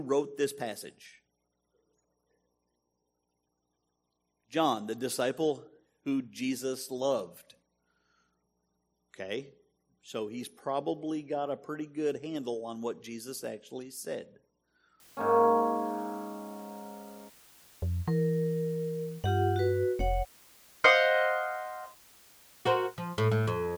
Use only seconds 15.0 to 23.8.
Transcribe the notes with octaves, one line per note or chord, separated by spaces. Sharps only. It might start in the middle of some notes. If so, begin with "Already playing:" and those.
G#2 A#3 C#4
F2
E3 A#4
G2 F4 G4 F#5
F#4 B4
F1 C#5 F#5
C5 D#5 F5 F#5
F#4 A#4 C5
F3
A2
A2
F2